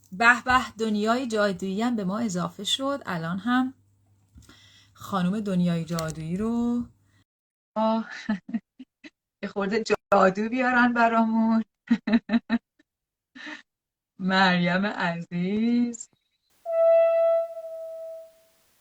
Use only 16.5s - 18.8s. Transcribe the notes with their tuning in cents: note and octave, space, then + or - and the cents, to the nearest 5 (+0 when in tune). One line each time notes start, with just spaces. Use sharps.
E5 +10
E5 -20